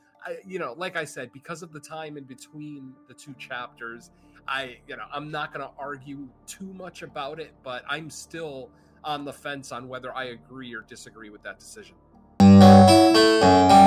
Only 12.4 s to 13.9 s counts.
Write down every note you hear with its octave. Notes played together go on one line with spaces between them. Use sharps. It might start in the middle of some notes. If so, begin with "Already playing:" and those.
Already playing: G2
F#3
E4
A3
F#2
G3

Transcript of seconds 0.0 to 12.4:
I, you know, like I said, because of the time in between the two chapters, I, you know, I'm not going to argue too much about it, but I'm still on the fence on whether I agree or disagree with that decision.